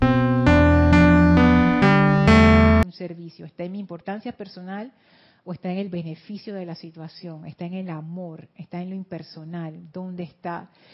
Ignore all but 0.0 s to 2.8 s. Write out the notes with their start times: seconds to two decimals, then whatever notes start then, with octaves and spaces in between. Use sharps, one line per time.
0.02 B2 C4
0.46 E2 D4
0.92 F3 D4
1.37 B3 D4
1.82 D3 G3
2.27 E2 A3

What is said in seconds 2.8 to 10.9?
un servicio? ¿Está en mi importancia personal o está en el beneficio de la situación? ¿Está en el amor? ¿Está en lo impersonal? ¿Dónde está?